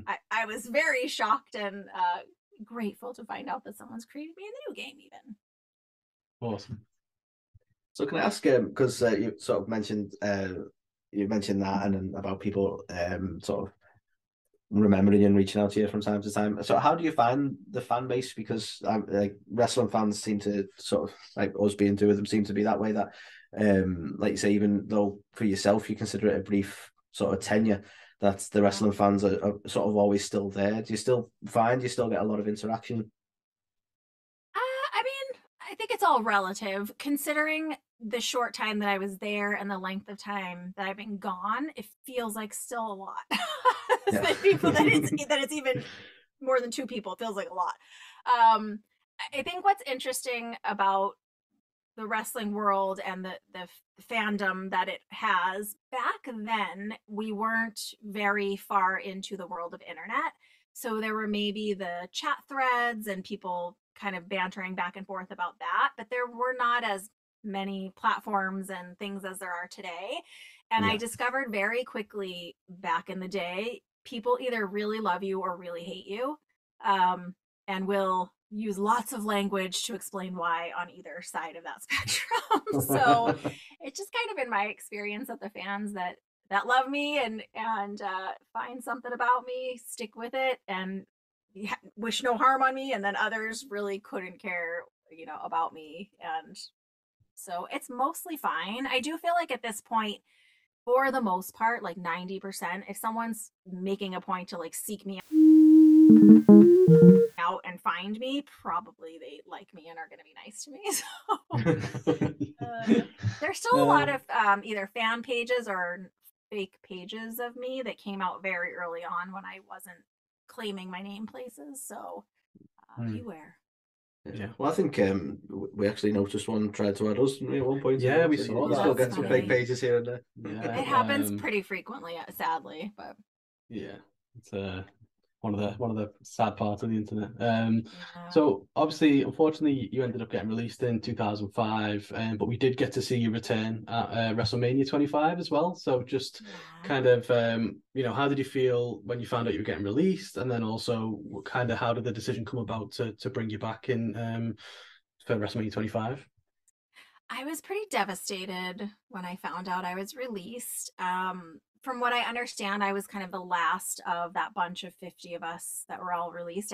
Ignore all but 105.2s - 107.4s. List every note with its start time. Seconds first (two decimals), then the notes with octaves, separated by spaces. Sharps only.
105.32 D#4
106.10 A3
106.22 G#3
106.29 A3
106.48 G#3 E4
106.62 F4
106.75 F#4
106.88 E3 A#4
107.02 F3
107.08 F#3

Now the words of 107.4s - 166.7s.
out and find me, probably they like me and are going to be nice to me. So uh, there's still a lot of um, either fan pages or fake pages of me that came out very early on when I wasn't claiming my name places. So uh, mm. beware. Yeah. Well, I think um, we actually noticed one tried to add us at one point. Yeah, we saw that. Still get some fake pages here and there. Yeah, it happens um, pretty frequently, uh, sadly, but yeah, it's uh, one of the one of the sad parts of the internet. Um, yeah. so obviously, unfortunately, you ended up getting released in 2005, um, but we did get to see you return at uh, WrestleMania 25 as well. So just yeah. kind of, um, you know, how did you feel when you found out you were getting released, and then also kind of how did the decision come about to to bring you back in um, for WrestleMania 25? I was pretty devastated when I found out I was released. Um, from what I understand, I was kind of the last of that bunch of 50 of us that were all released.